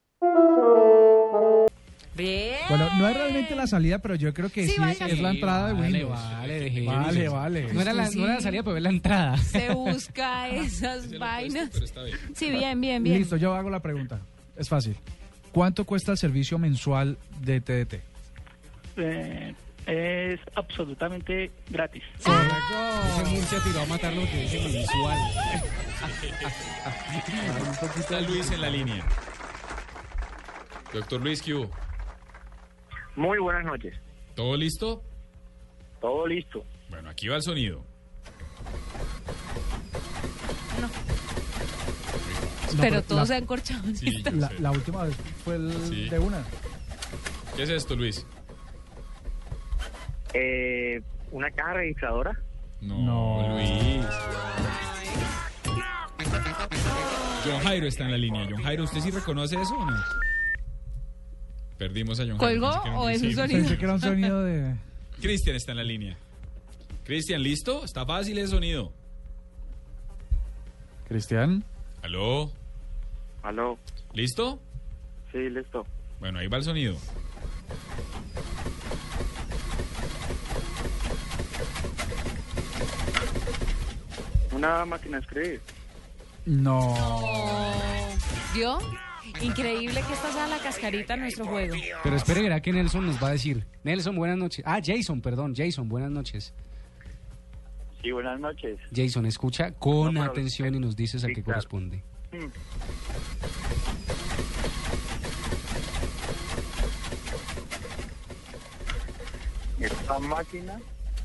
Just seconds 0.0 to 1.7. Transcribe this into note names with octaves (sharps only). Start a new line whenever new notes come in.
F4
E4
E4
B3
A#3
A3
G#3
A3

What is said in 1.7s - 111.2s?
Bien. Bueno, no es realmente la salida, pero yo creo que Sí, sí, vaya. es la entrada de Vale, Windows. vale, dejé. Vale, vale. No era la, no era la salida, pero es la entrada. Se busca esas vainas. Sí, bien, bien, bien. Listo, yo hago la pregunta. Es fácil. ¿Cuánto cuesta el servicio mensual de TDT? eh, es absolutamente gratis. Ese Murcia tiró a matar lo que dice mensual. Está Luis en la línea. Doctor Luis, ¿qué hubo? Muy buenas noches. ¿Todo listo? Todo listo. Bueno, aquí va el sonido. pero pero todo la- se ha encorchado. Sí, yo La, última vez fue el Sí. de una. ¿Qué es esto, Luis? Eh, ¿Una caja registradora? No, Luis. John Jairo está en la línea. John Jairo, ¿usted sí reconoce eso o no? Perdimos a John ¿Colgó o es un sonido? Pensé que era un sonido de... Cristian está en la línea. Cristian, ¿listo? Está fácil el sonido. Cristian. ¿Aló? Aló, ¿Listo? sí, listo. Bueno, ahí va el sonido. Una máquina de escribir. No. ¿Vio? Increíble que esta sea la cascarita en nuestro juego. Pero espere, verá que Nelson nos va a decir. Nelson, buenas noches. Ah, Jason, perdón, Jason, buenas noches. Sí, buenas noches. Jason, escucha con No, atención y nos dices a Sí, qué claro. corresponde. Mm. Esta máquina,